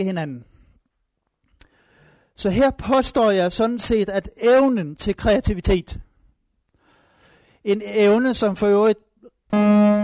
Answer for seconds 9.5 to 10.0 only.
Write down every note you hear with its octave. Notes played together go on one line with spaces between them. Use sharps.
G#3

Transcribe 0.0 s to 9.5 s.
hinanden. Så her påstår jeg sådan set, at evnen til kreativitet, en evne, som for øvrigt